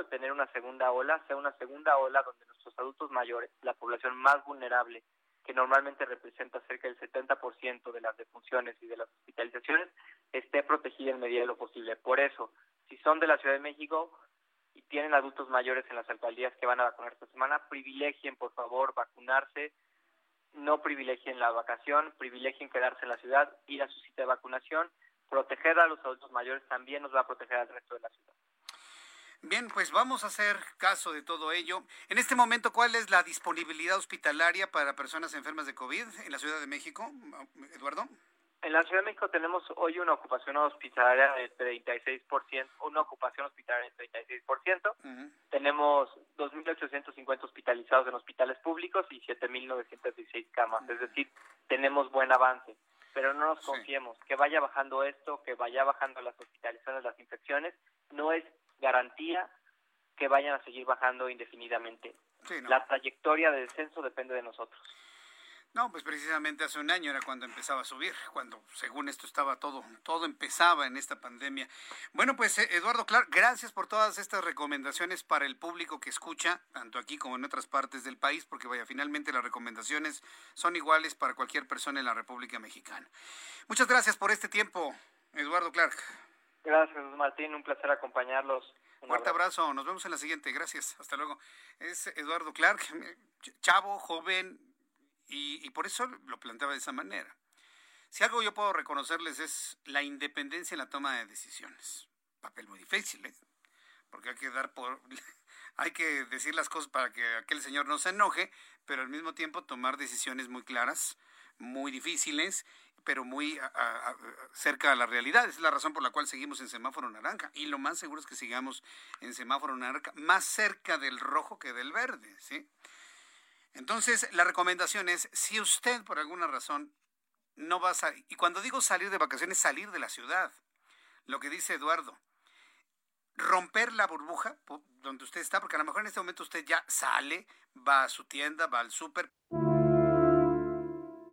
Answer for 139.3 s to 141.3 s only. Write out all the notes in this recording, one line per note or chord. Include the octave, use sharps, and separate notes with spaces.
D2 E4 F4